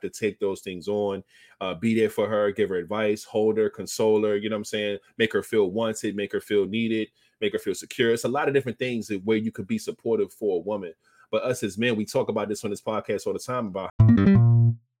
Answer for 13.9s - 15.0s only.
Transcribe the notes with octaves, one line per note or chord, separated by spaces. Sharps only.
A2
A#3
G2
G3
A#2